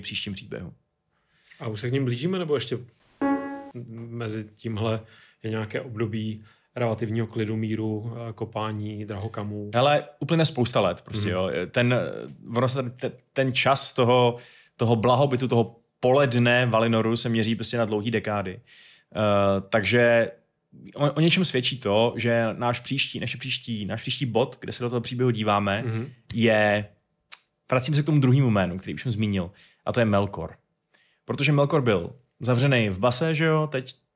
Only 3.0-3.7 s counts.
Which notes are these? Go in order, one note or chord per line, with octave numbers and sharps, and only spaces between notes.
C#4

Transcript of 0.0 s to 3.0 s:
příštím příběhu. A už se k ním blížíme, nebo ještě